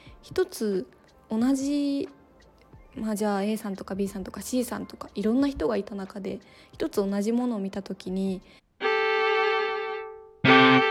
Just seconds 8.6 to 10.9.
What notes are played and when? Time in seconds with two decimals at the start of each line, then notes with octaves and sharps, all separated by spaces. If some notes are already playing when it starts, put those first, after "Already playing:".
8.82 G4 A4
10.45 C3 G4 A4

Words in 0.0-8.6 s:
一つ同じ まあじゃあ A さんとか B さんとか C さんとかいろんな人がいた中で 一つ同じものを見た時に